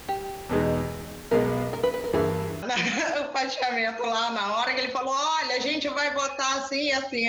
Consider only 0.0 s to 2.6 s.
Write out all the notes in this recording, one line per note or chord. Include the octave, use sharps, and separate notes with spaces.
G4
E2 B2 G#3 D#4
B1 B2 G#3 B3 A#4
A#4
B4
B4
A#4
G2 E3 A#3 E4 G#4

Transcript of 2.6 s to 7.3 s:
na, o fatiamento lá na hora que ele falou, olha, a gente vai votar assim, assim,